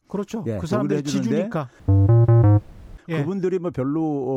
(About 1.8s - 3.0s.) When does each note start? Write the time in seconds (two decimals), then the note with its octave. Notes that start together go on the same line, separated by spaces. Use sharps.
1.88 G2
2.09 A#2
2.28 A#2
2.43 G#2